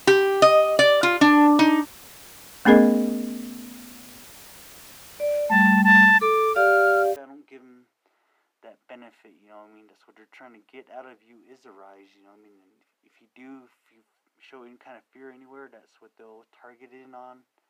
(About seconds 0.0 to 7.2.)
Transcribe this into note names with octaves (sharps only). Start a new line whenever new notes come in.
G4
D#5
D5
F4
D4
D#4
A3 B3 C#4 G#4 A#4 D#5
D5
G3 A3 A5
A5
A4 D6
G4 D5 F5 F6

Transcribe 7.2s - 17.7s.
I don't give that benefit. You know, I mean, that's what they're trying to get out of you is a rise. You know, I mean, and if, if you do, if you show any kind of fear anywhere, that's what they'll target in on,